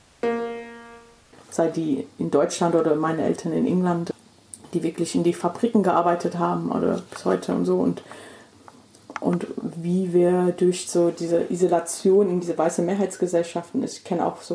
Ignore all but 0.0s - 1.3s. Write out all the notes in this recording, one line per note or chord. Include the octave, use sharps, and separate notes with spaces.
A#3